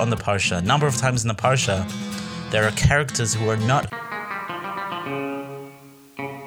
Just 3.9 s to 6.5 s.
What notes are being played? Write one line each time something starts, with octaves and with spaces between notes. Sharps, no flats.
A#3
G#3
G3
F3
G3
G3
F3
C#3
C#3